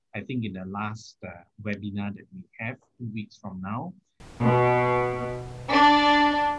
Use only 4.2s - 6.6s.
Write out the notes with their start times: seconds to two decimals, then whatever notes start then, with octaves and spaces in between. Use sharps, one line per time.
4.42 B2
5.72 D4